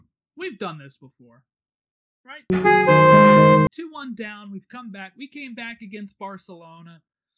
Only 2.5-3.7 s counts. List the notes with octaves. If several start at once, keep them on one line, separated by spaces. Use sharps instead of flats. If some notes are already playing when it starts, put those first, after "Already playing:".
Already playing: F#3
F#4 G#4
D#3 C5
G#3
D#3